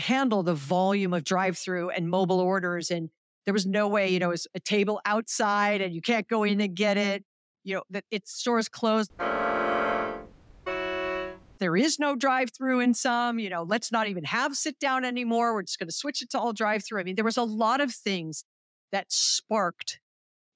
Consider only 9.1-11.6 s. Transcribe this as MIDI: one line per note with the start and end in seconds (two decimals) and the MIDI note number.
9.20 10.27 43
9.20 10.27 46
9.20 10.27 53
9.20 10.27 57
9.20 10.27 61
10.67 11.34 54
10.67 11.34 64
10.67 11.34 66
10.67 11.34 73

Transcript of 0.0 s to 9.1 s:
handle the volume of drive through and mobile orders. And there was no way, you know, it's a table outside and you can't go in and get it you know, that its stores closed.